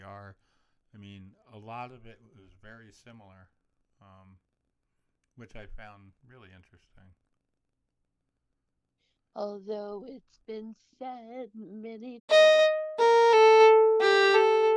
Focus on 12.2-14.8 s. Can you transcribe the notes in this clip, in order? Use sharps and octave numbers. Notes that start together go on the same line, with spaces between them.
D#5
A#4
A4
G4
A4